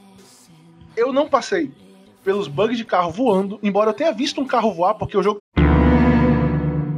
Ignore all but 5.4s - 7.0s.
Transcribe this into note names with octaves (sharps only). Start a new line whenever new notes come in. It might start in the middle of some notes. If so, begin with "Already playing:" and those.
D2 B2 D3 D#3 F3 A#3 B3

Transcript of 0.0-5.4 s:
Eu não passei pelos bugs de carro voando, embora eu tenha visto um carro voar, porque o jogo